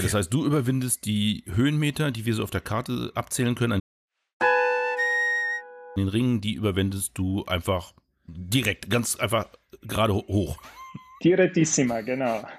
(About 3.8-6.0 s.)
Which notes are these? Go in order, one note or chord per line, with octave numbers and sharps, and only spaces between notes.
B4 G#5 A5
A#6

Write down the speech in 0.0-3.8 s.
das heißt, du überwindest die Höhenmeter, die wir so auf der Karte abzählen können an